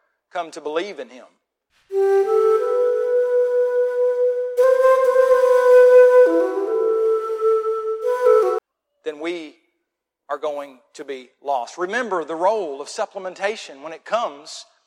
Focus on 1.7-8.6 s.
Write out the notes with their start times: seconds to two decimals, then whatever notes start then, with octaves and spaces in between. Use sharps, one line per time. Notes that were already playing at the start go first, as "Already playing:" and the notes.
1.91 G4
2.25 A4
2.59 B4
4.57 B4
4.63 C5
4.80 C5
5.05 B4
5.14 C5
5.31 B4
6.26 E4
6.40 F#4
6.53 G4
6.67 A4
8.03 B4
8.26 A4
8.43 F#4